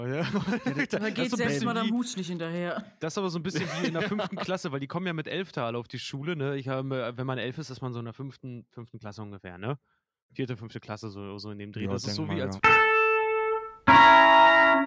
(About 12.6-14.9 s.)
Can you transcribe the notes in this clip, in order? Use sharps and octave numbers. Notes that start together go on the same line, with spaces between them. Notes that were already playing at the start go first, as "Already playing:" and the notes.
A4
C#4 E4 A#5